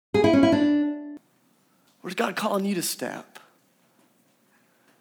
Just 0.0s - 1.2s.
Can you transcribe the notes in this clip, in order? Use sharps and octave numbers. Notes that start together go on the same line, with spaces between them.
G#4
E4
C#4
E4
D4